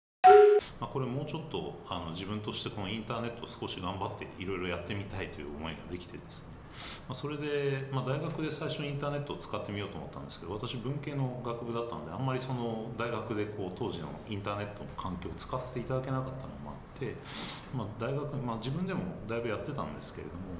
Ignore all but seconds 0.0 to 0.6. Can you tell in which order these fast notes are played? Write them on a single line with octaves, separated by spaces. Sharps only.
F#5 G4 G#4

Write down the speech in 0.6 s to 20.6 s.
まあ、これもうちょっとあの自分としてこのインターネットを少し頑張っていろいろやってみたいという思いができてですね。まあ、それで、まあ、大学で最初インターネットを使ってみようと思ったんですけど私文系の学部だったのであんまりその大学でこう当時のインターネットの環境を使わせていただけなかったのもあって、まあ、大学、まあ、自分でもだいぶやってたんですけれども、